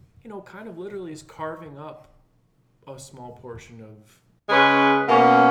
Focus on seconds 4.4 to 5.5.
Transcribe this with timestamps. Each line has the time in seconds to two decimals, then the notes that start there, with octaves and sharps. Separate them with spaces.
4.49 C#3 G#3 C#4 G#4 B4
5.09 B2 A#3 C#4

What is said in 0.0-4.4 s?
you know kind of literally is carving up a small portion of